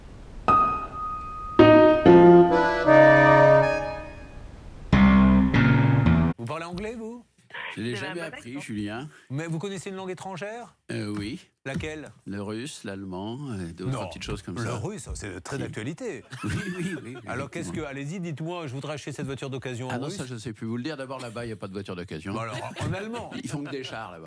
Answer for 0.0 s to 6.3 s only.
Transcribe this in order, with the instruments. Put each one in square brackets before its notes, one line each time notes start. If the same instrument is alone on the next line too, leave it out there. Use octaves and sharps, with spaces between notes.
[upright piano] D#6
D#4
F3
[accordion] D4 E4 B4
[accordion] C#3 D#4 [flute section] D5 D#5
[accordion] G#5
[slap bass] C2 C3
A#2 C#3
E2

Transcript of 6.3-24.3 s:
Vous parlez anglais, vous? Je l'ai jamais appris, Julien. Mais vous connaissez une langue étrangère? Euh, oui. Laquelle? Le russe, l'allemand, euh, d'autres petites choses comme le ça. russe, c'est très d'actualité. Oui, oui, oui. Alors qu'est-ce que, allez-y, dites-moi, je voudrais acheter cette voiture d'occasion Ah en non, russe. ça je ne sais plus vous le dire. D'abord là-bas, il n'y a pas de voiture d'occasion. Bon, alors, en allemand. Ils font que des chars là-bas.